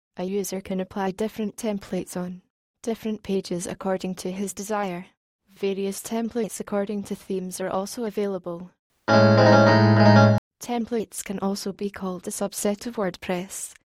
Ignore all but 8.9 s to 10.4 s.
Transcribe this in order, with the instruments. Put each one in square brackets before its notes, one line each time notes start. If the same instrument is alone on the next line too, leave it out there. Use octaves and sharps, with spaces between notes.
[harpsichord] A2 G#3 C#4
A2 G#3 C4
D#4
C#4
A2 G#3 D#4
A2 G#3
D#4
C#4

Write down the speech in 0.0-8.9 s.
A user can apply different templates on different pages according to his desire. Various templates according to themes are also available.